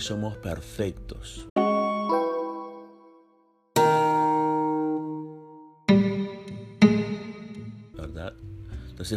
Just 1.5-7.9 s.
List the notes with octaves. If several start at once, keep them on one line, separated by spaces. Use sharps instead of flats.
G#3 C#4 F#4 D#5 F#5 C#6
E4 B4 G5 B5
D#3
G3
G#3